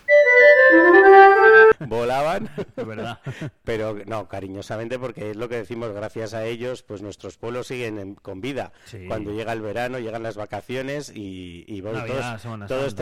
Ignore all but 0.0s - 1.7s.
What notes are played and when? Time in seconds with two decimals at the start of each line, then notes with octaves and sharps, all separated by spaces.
0.08 D5 B6
0.24 B4
0.40 D5 A6
0.55 C5
0.71 E4
0.82 F4
0.92 G4
1.03 G4 G6
1.34 A4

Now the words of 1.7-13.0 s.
volaban. Verdad. Pero no, cariñosamente porque es lo que decimos, gracias a ellos, pues nuestros pueblos siguen en- con vida. Sí. Cuando llega el verano, llegan las vacaciones y, y bueno, Navidad, todos, Semana todos Santa.